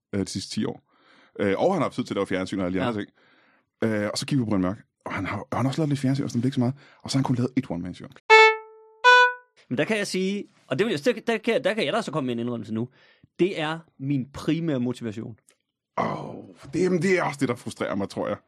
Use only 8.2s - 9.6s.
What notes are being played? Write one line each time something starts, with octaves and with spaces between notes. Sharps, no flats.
A4
B4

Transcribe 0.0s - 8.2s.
øh, de sidste 10 år. Øh, og han har haft tid til at lave fjernsyn og alle de Ja. andre ting. Øh, og så kigger vi på Brian Mørk. Og han har, og han har også lavet lidt fjernsyn, og sådan, ikke så meget. Og så har han kun lavet et one-man-show.